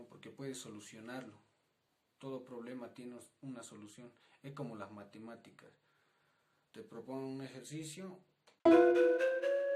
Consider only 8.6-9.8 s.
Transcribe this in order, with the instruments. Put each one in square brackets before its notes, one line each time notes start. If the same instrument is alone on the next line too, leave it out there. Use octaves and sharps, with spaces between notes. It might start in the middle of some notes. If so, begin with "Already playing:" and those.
[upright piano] E4
[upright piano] F4 [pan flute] B4
[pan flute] B4
C5
C#5